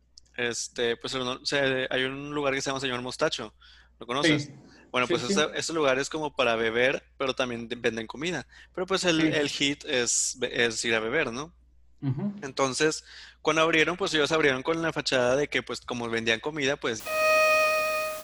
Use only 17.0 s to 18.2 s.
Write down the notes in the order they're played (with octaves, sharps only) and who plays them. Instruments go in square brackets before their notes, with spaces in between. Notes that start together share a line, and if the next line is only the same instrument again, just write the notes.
[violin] D#5